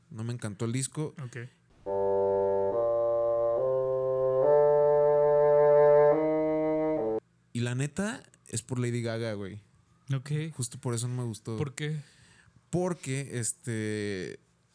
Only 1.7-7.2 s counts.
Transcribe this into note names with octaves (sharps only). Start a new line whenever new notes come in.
G2
A#2
C3
D3
D#3
A2